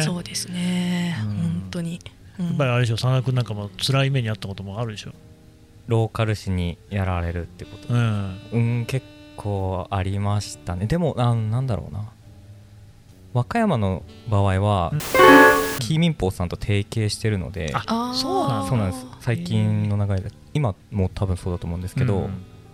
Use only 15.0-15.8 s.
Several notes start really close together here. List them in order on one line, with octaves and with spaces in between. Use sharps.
C5 F#4 A4 C#4 D4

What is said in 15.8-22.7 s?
紀伊民報さんと提携してるのであそうなんだ。そうなんです。最近の流れで今も多分そうだと思うんですけど、うん。